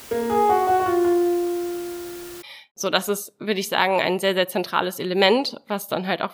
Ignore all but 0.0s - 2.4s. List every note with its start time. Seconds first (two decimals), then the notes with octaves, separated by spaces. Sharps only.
0.11 A#3
0.30 G#4
0.49 F#4
0.67 F#4
0.80 F#4
0.86 F4
1.05 F4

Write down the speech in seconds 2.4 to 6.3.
So, das ist, würde ich sagen, ein sehr, sehr zentrales Element, was dann halt auch